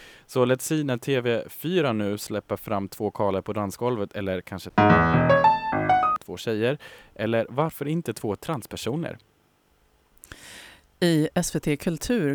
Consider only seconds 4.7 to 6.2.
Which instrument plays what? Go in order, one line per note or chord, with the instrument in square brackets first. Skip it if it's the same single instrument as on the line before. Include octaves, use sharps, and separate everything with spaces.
[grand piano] G#2
E2
E1
C#5
A5
G#1
F#5
D#6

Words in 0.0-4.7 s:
Så let's see när TV4 nu släpper fram två karlar på dansgolvet eller kanske